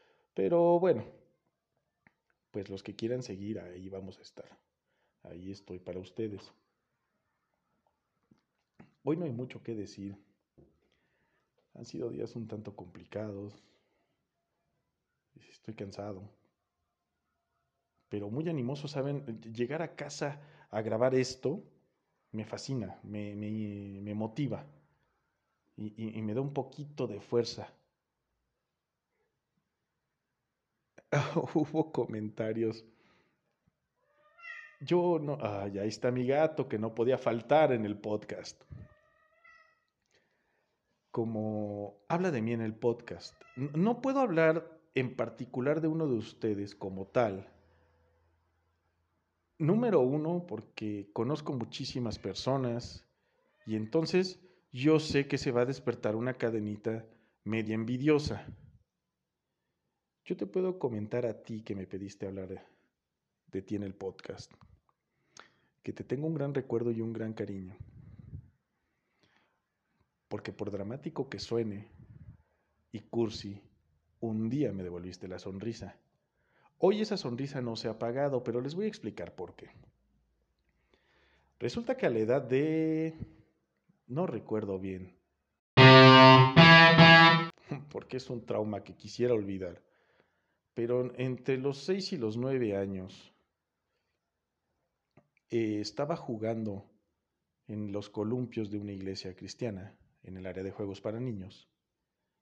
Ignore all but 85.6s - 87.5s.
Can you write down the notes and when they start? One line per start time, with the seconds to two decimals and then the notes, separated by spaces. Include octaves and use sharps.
85.78 C3
86.58 E3
86.98 E3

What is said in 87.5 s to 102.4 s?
porque es un trauma que quisiera olvidar, pero entre los seis y los nueve años eh, estaba jugando en los columpios de una iglesia cristiana, en el área de juegos para niños,